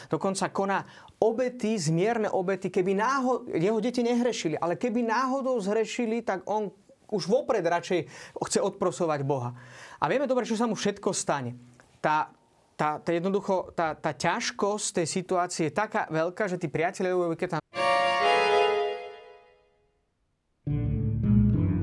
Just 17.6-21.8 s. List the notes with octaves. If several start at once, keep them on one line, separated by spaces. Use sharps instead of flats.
F4 C#5 D5 F5 A#5
G#4 A4 B4 D#5 F5 G#5
A#1 D3
C#2 A2
C2 A#2 G#3
G1 F#2 E3 D4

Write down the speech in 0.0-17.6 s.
Dokonca koná obety, zmierne obety, keby náhod, jeho deti nehrešili, ale keby náhodou zhrešili, tak on už vopred radšej chce odprosovať Boha. A vieme dobre, čo sa mu všetko stane. Tá, tá, tá jednoducho, tá, tá ťažkosť tej situácie je taká veľká, že tí priatelia, keď